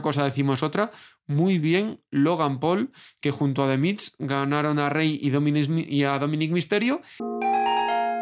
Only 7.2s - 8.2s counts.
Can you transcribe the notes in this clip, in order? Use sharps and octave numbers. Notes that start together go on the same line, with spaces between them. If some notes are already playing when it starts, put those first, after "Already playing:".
Already playing: A#3 F4 G#4
G5
G#5
A#5
G#5
F5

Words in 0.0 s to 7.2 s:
cosa decimos otra, muy bien Logan Paul que junto a The Miz ganaron a Rey y, a Dominic Mysterio